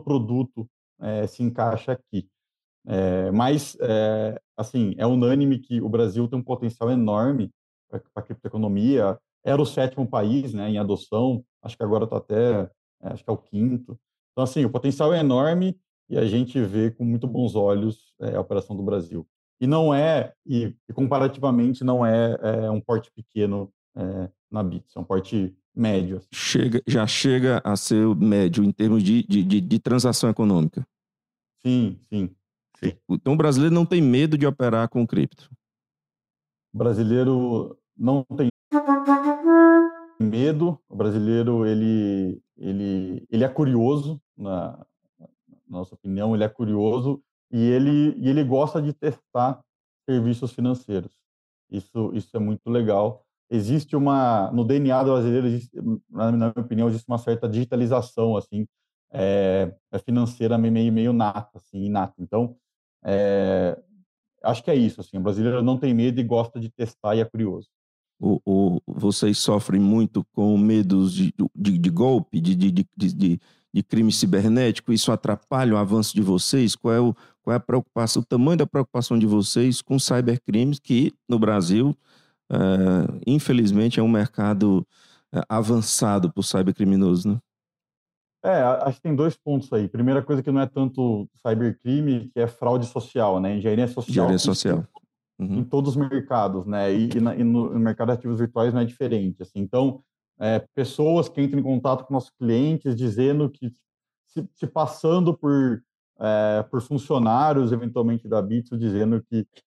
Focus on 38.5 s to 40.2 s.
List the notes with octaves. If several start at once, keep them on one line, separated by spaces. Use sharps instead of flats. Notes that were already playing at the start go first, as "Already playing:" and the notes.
D4
C#4
C#4
D4
E4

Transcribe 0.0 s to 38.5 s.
produto se encaixa aqui. mas, assim, é unânime que o Brasil tem um potencial enorme para a criptoeconomia. Era o sétimo país, né, em adoção. Acho que agora está até, acho que é o quinto. Então, assim, o potencial é enorme e a gente vê com muito bons olhos é, a operação do Brasil. E não é, e, e comparativamente, não é, é, um porte pequeno é, na Bits, é um porte médio. Assim. Chega, já chega a ser médio em termos de, de, de, de transação econômica. Sim, sim, sim. Então o brasileiro não tem medo de operar com cripto. O brasileiro não tem